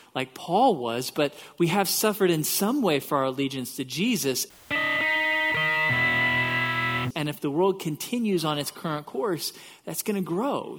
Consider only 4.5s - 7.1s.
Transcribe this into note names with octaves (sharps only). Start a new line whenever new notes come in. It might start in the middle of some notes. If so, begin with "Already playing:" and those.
D4 D#5 B6
D#4
A#4 D#5
B2 E4